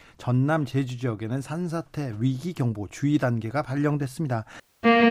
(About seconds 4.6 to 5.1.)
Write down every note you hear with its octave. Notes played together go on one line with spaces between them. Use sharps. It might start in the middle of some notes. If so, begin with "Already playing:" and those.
A#3